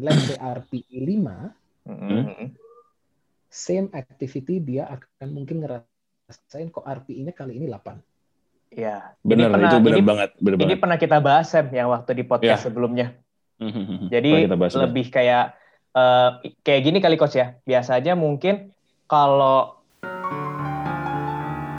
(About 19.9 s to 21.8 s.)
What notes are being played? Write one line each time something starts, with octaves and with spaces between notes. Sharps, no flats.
F#3 F6
C#6
D3
C6
D2
G5
F3 G#5
G#5
D3
A5
D#2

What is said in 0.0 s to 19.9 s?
let's say RPE 5, Mm-mm. same activity dia akan mungkin ngerasain kok RPE-nya kali ini 8. Iya. Benar, pernah- itu benar ini- banget, benar Ini banget. pernah kita bahas Sam yang waktu di podcast Ya. sebelumnya. Jadi kita bahas juga. lebih kayak eh, kayak gini kali coach ya. Biasanya mungkin kalau